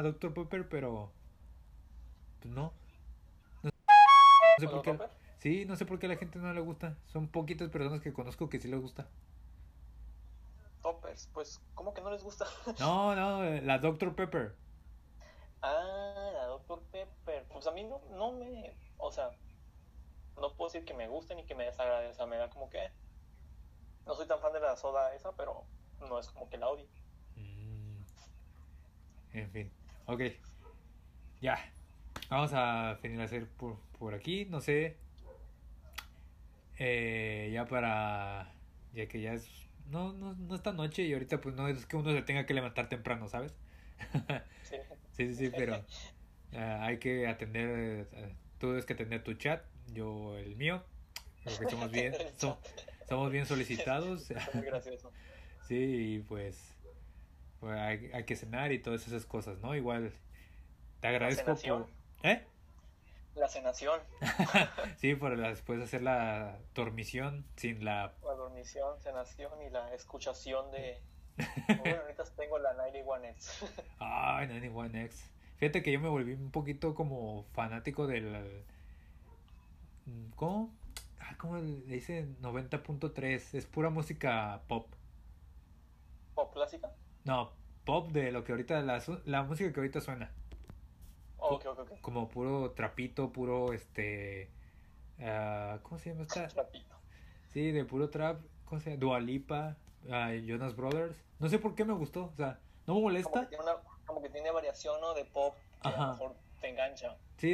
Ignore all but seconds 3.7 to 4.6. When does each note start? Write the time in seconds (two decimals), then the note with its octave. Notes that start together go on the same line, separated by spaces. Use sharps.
3.88 G#5
4.07 C#6
4.41 E5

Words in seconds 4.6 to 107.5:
sé ¿Con por qué. Pepper? Sí, no sé por qué a la gente no le gusta. Son poquitas personas que conozco que sí les gusta. Toppers, pues, ¿cómo que no les gusta? No, no, la Dr. Pepper. ah, la Dr. Pepper. Pues a mí no, no me. O sea, no puedo decir que me guste ni que me desagrade. O sea, me da como que. No soy tan fan de la soda esa, pero no es como que la odie. Mm. En fin, ok. Ya. Vamos a finalizar por, por aquí. No sé. Eh, ya para. Ya que ya es. No, no, no esta noche y ahorita pues no es que uno se tenga que levantar temprano, ¿sabes? Sí. sí, sí, sí, pero eh, hay que atender. eh, tú debes que atender tu chat, yo el mío. Porque somos bien, so- somos bien solicitados. Muy gracioso. Sí, y pues pues, hay, hay que cenar y todas esas cosas, ¿no? Igual te agradezco por... ¿Eh? La cenación, sí, por la- después de hacer la dormición sin la... la dormición, cenación y la escuchación de... Bueno, ahorita tengo la 91X. Ay, 91X. Fíjate que yo me volví un poquito como fanático del... ¿Cómo? Ah, ¿Cómo le dice 90.3? Es pura música pop. ¿Pop clásica? No, pop de lo que ahorita... La, la música que ahorita suena. Oh. Como puro trapito, puro este... ah, ¿Cómo se llama esta? Rapidito. Sí, de puro trap. ¿Cómo se llama? Dua Lipa, ah, Jonas Brothers. No sé por qué me gustó. O sea, no me Como que, molesta. tiene una, como que tiene variación, ¿no? De pop que a Ajá. lo mejor te engancha. Sí,